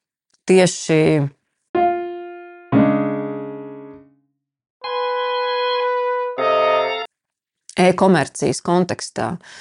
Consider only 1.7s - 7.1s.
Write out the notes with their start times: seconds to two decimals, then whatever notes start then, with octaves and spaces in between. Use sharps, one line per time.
1.75 F4
2.72 C#3 G#3 D4
4.84 B4 G#5 C6
6.38 C3 A4 D#5 F5 A#5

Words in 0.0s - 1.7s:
tieši